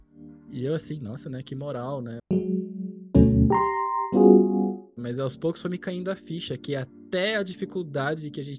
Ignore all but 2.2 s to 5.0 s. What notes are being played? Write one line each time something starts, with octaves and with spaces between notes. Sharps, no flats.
F#3 G#3
D2 B2 F#3 A3 C#4
G4 A#5 C6
G3 B3 C#4 F4 F#4 G#4